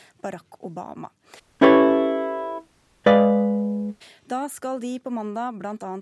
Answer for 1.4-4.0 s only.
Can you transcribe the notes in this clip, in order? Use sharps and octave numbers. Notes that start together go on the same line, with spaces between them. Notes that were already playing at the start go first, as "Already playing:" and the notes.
C#4 E4 G4 A4 B4 C#5
G#3 B4 D5 D#5 F5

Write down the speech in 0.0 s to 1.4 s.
Barack Obama.